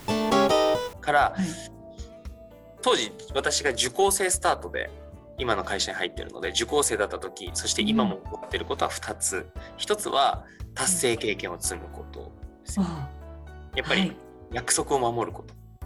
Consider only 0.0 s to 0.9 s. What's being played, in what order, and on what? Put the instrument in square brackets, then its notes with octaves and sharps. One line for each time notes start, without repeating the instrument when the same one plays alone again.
[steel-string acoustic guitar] A#2 A3 D4 A5
C#3 G#3 C#4 G4 C#5 E5
D#4 G4 A4 B4 D#5
B4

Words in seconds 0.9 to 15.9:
から、はい、当時私が受講生スタートで 今の会社に入ってるので受講生だった時そして今も思ってることは2つ、うん、1つは達成経験を積むこと ですよ、やっぱり約束を守ること、